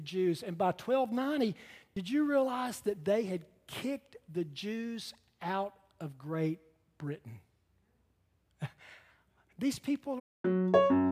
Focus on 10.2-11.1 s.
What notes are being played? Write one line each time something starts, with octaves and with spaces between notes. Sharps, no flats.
F#3
C#5
F#2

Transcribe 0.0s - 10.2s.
Jews. And by 1290, did you realize that they had kicked the Jews out of Great Britain? these people